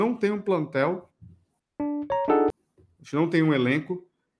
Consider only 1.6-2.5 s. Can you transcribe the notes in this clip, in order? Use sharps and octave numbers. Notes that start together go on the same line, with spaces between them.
D4
C#5 A#5
D4 D#4 F4 G#4 A4 F#5